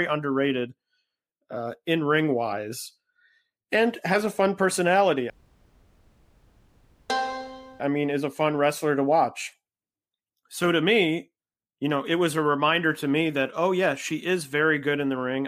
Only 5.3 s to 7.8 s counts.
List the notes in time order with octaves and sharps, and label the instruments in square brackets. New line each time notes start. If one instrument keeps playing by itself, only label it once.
[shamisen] C4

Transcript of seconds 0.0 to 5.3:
underrated uh, in ring wise, and has a fun personality.